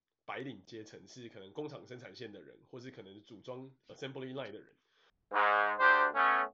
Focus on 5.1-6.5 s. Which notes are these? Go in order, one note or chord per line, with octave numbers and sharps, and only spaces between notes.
G#2
D2 D4 G4 C5
A3 B3 C#4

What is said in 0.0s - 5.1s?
白领阶层，是可能工厂生产线的人，或是可能组装 assembly line 的人，